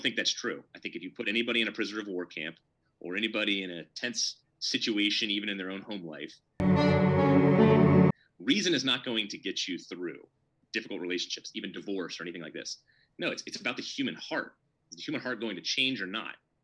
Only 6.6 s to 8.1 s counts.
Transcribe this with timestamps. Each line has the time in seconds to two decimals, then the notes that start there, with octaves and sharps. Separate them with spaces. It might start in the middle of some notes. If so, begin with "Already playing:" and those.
Already playing: F#2 D3 F#3
6.76 D4
7.17 C#4
7.58 A3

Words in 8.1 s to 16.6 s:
reason is not going to get you through difficult relationships, even divorce or anything like this. No, it's it's about the human heart. Is the human heart going to change or not?